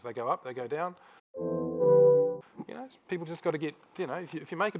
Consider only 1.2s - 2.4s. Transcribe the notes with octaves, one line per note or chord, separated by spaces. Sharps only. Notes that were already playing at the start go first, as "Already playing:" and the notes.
F2 E3 B3 A4 C5
D2 D3 F3 G4 B4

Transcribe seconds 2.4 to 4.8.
You know, people just got to get, you know, if you, if you make a